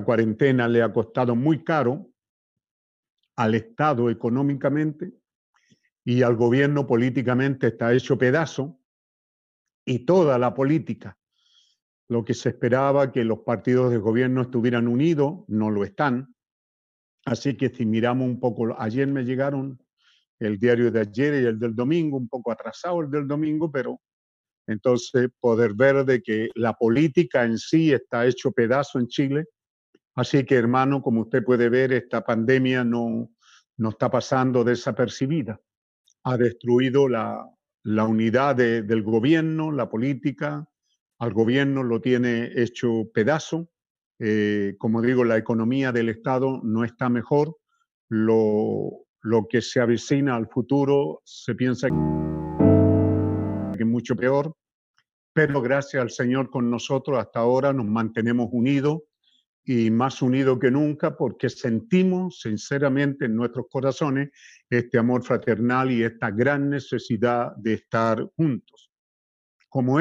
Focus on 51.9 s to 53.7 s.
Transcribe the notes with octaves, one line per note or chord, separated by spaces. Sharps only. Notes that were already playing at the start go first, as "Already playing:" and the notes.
Already playing: D#2 D#3 F#3
G2 D#3 A3 C4 D#4